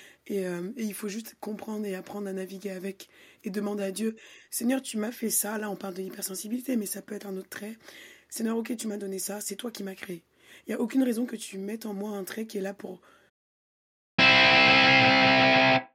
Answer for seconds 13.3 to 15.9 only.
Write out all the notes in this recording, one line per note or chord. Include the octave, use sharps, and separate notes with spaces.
C4 E4